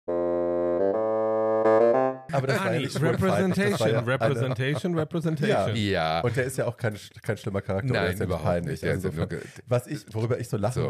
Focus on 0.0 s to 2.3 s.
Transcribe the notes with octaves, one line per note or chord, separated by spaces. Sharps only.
F2
G2
A2
A2
A#2
C3